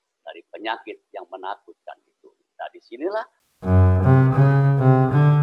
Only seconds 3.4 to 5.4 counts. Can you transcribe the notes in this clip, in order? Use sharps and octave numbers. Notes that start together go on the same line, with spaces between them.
F#2
C3
C#3
C3
D3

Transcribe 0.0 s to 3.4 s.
dari penyakit yang menakutkan itu. Nah, di sinilah